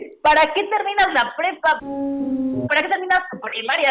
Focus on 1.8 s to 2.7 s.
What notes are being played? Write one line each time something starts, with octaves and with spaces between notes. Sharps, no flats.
C#4
C4
B2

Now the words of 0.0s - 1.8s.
¿Para qué terminas la prepa?